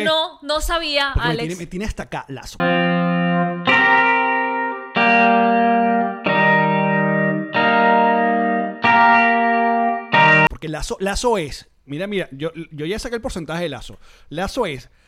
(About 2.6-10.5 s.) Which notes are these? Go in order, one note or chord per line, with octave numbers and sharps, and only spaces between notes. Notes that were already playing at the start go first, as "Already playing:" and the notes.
Already playing: F3 C4 F4
C4 G4 A#4
G3 A#3 G4
D#3 G3 D#4
G3 A#3 D#4 A#4
A#3 G4 A#4
D#3 G3 D#4 G4 A#4